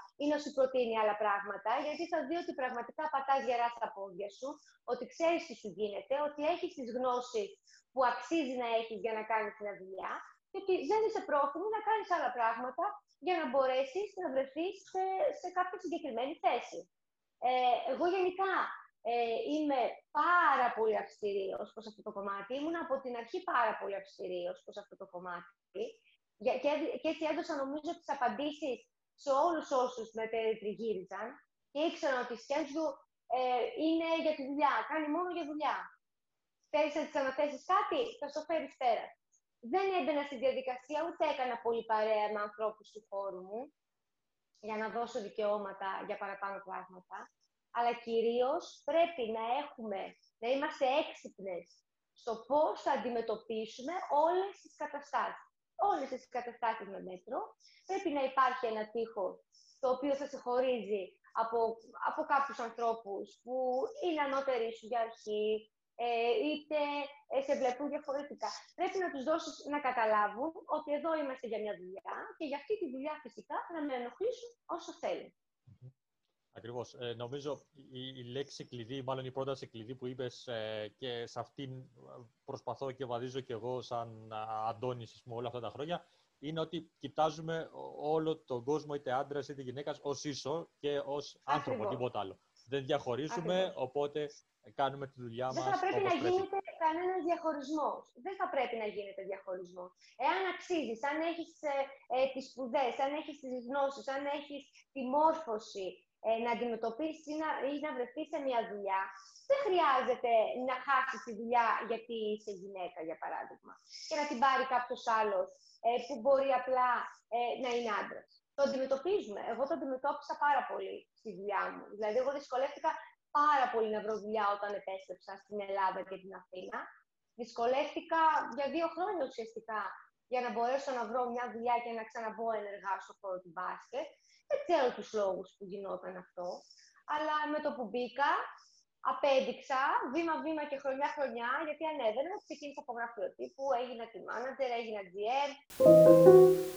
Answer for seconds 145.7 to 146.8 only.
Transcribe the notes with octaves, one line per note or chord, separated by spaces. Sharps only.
C5
E3 D#5
E3 C5
F#4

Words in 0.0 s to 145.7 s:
ή να σου προτείνει άλλα πράγματα, γιατί θα δει ότι πραγματικά πατάς γερά στα πόδια σου, ότι ξέρεις τι σου γίνεται, ότι έχεις τις γνώσεις που αξίζει να έχεις για να κάνεις μια δουλειά και ότι δεν είσαι πρόθυμο να κάνεις άλλα πράγματα για να μπορέσεις να βρεθείς σε, σε κάποια συγκεκριμένη θέση. Ε, εγώ γενικά ε, είμαι πάρα πολύ αυστηρή ως προς αυτό το κομμάτι. Ήμουν από την αρχή πάρα πολύ αυστηρή ως προς αυτό το κομμάτι. Και, και έτσι έδωσα νομίζω τις απαντήσεις σε όλους όσους με περιτριγύριζαν και ήξερα ότι η σκέψη του ε, είναι για τη δουλειά, κάνει μόνο για δουλειά. Θέλεις να της αναθέσεις κάτι, θα στο φέρεις πέρα δεν έμπαινα στη διαδικασία, ούτε έκανα πολύ παρέα με ανθρώπους του χώρου μου για να δώσω δικαιώματα για παραπάνω πράγματα. Αλλά κυρίως πρέπει να έχουμε, να είμαστε έξυπνες στο πώς θα αντιμετωπίσουμε όλες τις καταστάσεις. Όλες τις καταστάσεις με μέτρο. Πρέπει να υπάρχει ένα τείχο το οποίο θα σε χωρίζει από, από κάποιους ανθρώπους που είναι ανώτεροι σου για αρχή, ε, είτε ε, σε βλέπουν διαφορετικά. Πρέπει να τους δώσεις να καταλάβουν ότι εδώ είμαστε για μια δουλειά και για αυτή τη δουλειά φυσικά να με ενοχλήσουν όσο θέλουν. Ακριβώς. Ε, νομίζω η, η, λέξη κλειδί, μάλλον η πρόταση κλειδί που είπες ε, και σε αυτήν προσπαθώ και βαδίζω και εγώ σαν Αντώνης όλα αυτά τα χρόνια, είναι ότι κοιτάζουμε όλο τον κόσμο, είτε άντρας είτε γυναίκας, ως ίσο και ως άνθρωπο, τίποτα άλλο. Δεν διαχωρίζουμε, οπότε κάνουμε τη δουλειά μας Δεν θα πρέπει να γίνεται κανένας διαχωρισμός. Δεν θα πρέπει να γίνεται διαχωρισμός. Εάν αξίζεις, αν έχεις ε, ε, τις σπουδές, αν έχεις τις γνώσεις, αν έχεις τη μόρφωση ε, να αντιμετωπίσεις ή να, ή να βρεθείς σε μια δουλειά, δεν χρειάζεται να χάσεις τη δουλειά γιατί είσαι γυναίκα, για παράδειγμα, και να την πάρει κάποιος άλλος ε, που μπορεί απλά ε, να είναι άντρας. Το αντιμετωπίζουμε. Εγώ το αντιμετώπισα πάρα πολύ στη δουλειά μου. Δηλαδή, εγώ δυσκολεύτηκα πάρα πολύ να βρω δουλειά όταν επέστρεψα στην Ελλάδα και την Αθήνα. Δυσκολεύτηκα για δύο χρόνια ουσιαστικά για να μπορέσω να βρω μια δουλειά και να ξαναμπω ενεργά στο χώρο του μπάσκετ. Δεν ξέρω τους λόγους που γινόταν αυτό. Αλλά με το που μπήκα, απέδειξα βήμα-βήμα και χρονιά-χρονιά, γιατί ανέβαινα, ξεκίνησα από γραφείο τύπου, έγινα τη manager, έγινα GM.